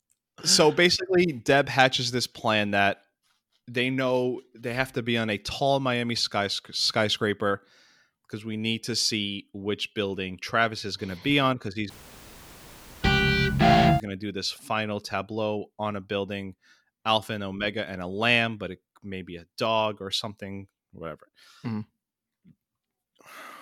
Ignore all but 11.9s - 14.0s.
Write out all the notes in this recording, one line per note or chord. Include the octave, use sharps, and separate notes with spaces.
F1 C#2 G4 F#6
A2 E3 G4 F5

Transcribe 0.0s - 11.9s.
so basically deb hatches this plan that they know they have to be on a tall miami skys- skyscraper because we need to see which building travis is going to be on because he's